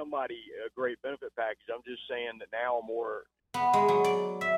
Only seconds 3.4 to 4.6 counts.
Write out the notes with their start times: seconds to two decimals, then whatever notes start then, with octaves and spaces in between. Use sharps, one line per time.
3.54 B3
3.73 G#3
3.88 F#3
4.04 D5
4.41 E5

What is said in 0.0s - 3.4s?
somebody a great benefit package. I'm just saying that now more